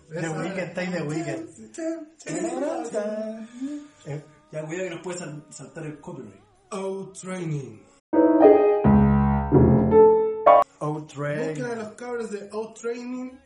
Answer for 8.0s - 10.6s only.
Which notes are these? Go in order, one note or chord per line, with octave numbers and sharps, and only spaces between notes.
D#4 E4 B4 C#5
G#4 D#5 G5
C#2
F1 C#3
A4
D5 D#5 F5 G5 B5 C#6